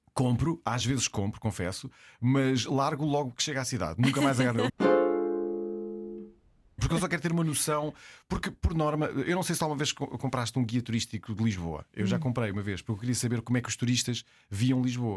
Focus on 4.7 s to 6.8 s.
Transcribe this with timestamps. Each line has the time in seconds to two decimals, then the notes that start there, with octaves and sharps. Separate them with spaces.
4.80 G#3 D4 F4 A4 C5 C#5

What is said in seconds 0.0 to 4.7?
Compro, às vezes compro, confesso, mas largo logo que chega à cidade. Nunca mais agarro.